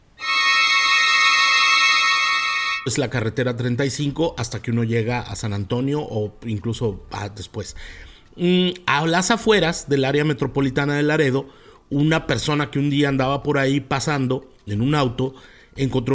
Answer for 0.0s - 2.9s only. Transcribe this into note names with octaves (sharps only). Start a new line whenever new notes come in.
C#6 D#6 E6 A#6 C7